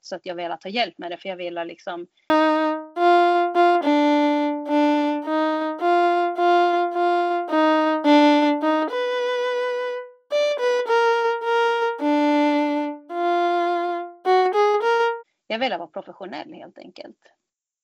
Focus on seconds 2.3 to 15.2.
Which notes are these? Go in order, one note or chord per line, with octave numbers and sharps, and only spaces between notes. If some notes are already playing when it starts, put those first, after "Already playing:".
Already playing: D#4
F4
F4
D4
D4
D#4
F4
F4
F4
D#4
D4
D#4
B4
D5
B4
A#4
A#4
D4
F4
F#4
G#4
A#4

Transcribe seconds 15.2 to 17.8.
jag ville vara professionell helt enkelt.